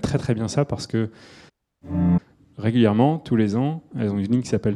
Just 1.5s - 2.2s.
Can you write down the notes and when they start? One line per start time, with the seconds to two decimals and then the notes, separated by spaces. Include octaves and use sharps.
1.85 F2 D3 F3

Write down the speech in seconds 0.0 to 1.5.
très très bien ça parce que